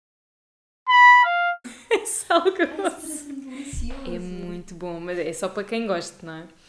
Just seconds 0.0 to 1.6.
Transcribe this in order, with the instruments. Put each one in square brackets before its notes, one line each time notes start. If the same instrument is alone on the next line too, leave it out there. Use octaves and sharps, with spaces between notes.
[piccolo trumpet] B5
F5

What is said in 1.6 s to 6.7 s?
em sal grosso. É muito bom, mas é só para quem gosta, não é?